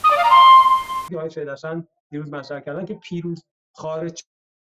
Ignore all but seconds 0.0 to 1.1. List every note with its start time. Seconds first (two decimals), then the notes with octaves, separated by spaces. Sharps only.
0.04 D#6
0.10 D5
0.17 F5
0.24 A#5
0.30 C6